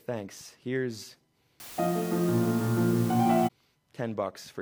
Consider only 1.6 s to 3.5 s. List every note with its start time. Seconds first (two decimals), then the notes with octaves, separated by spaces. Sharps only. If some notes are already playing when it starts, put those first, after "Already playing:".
1.78 F3 D#5 F5
1.95 A3
2.11 F3
2.28 A#2
2.44 A3
2.61 A#2
2.77 F3
2.93 A#2
3.09 A#2 F#5
3.19 G5
3.25 F3 E5 F#5